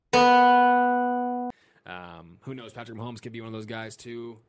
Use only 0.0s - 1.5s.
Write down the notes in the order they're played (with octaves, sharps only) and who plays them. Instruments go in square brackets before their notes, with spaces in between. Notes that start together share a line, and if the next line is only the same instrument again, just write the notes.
[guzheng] B3